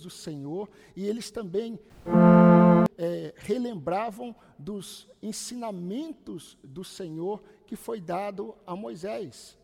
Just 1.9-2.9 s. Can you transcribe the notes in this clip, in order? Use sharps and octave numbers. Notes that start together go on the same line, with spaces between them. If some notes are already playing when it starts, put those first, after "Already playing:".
F3 A3